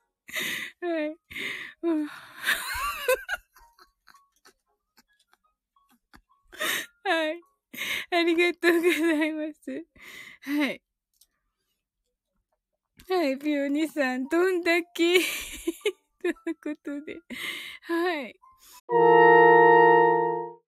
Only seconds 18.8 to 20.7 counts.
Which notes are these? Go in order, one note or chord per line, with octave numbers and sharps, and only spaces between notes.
E3 F4 A4 A#4 A#5